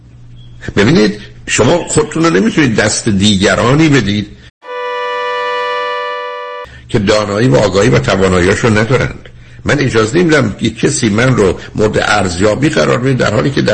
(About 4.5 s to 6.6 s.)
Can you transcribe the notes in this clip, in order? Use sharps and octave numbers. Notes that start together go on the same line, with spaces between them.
B4 D5